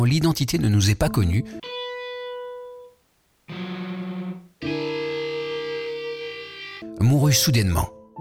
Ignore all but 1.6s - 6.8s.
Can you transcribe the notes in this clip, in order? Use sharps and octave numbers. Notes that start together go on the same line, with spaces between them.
B4
F3 F#3
D3 D4 E4 G4 A#4 G#5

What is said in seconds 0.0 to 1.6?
l'identité ne nous est pas connue,